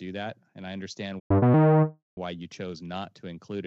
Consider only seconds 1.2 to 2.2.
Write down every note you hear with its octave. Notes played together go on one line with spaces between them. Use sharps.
G2
B2
D#3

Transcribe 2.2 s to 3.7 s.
why you chose not to include